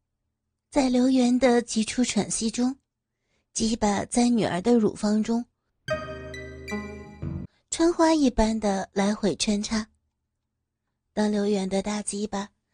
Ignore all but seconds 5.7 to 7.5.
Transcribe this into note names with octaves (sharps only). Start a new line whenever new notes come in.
D#2 C3 D#5 G6
B6
G#3 B6 D7
F#1 E2